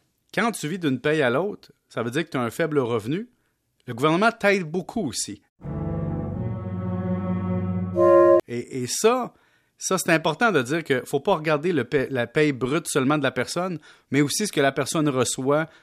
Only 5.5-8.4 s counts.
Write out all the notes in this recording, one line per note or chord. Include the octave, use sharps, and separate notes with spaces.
G1 D2 E3
G2 A#2 F#3
F4 C#5 D#5